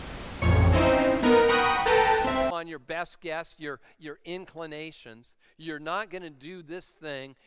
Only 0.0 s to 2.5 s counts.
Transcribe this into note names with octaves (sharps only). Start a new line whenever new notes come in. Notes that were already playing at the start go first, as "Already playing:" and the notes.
A1 F2 C#5 C#7
C4 C#4 D#4 E4 C5
B3 D#4 A#4
F#5 G5 A#5 B5 C#6 D#6
A4 B4 G5 A5 A#5
C4 E5